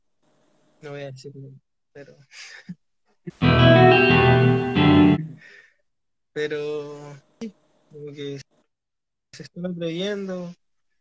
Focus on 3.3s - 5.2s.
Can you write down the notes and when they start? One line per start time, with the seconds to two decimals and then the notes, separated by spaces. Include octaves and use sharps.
3.42 E2 B2 A3
3.59 E4
3.76 F#4
3.92 G4
4.09 E2 B2 A3
4.76 F#2 D3 A3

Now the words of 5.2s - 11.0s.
Pero como que se están atreviendo